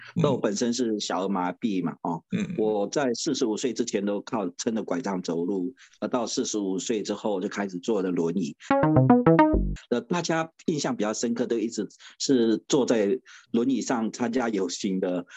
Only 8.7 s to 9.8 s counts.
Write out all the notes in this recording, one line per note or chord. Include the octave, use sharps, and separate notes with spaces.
C#4
D#3
C3
B3
E3
D#4
G1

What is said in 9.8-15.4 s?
那大家印象比较深刻，都一直是坐在轮椅上参加游行的。